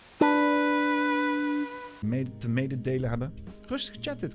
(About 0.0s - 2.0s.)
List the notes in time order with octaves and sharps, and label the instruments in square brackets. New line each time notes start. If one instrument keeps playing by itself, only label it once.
[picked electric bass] D4 [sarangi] B4